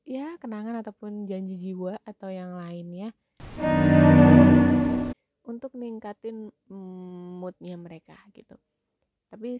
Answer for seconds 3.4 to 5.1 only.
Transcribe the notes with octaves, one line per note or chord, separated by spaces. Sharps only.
F#2 D#3 F#3 B3 D4 D#4